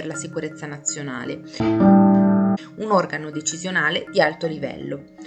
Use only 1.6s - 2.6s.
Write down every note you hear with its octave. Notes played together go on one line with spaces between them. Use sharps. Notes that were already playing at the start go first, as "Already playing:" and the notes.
Already playing: A2
G3 D4